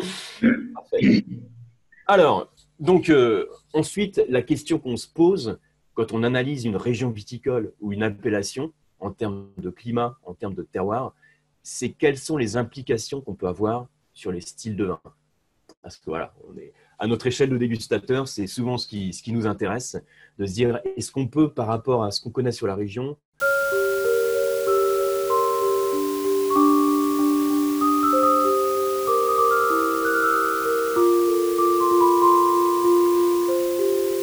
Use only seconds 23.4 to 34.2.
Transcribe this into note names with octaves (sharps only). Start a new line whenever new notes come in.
C#5 F6
G4
A#4
C#5
G4 E6
C#5
A#4 C6
G4
D4
G4
C#6
D4 D6
D4
D4
D4
D4 D#6
E6
C5
D#6
G4
G4
A#4 D6
D#6
A#4 D6
F6
E6
E4 D#6
A#4 F#6
F6
E6
G4 D#6
A#4
F4 D6
A4
F4 D6
C6
F4
B5
F4 C6
F4
F4
F4
C5
G4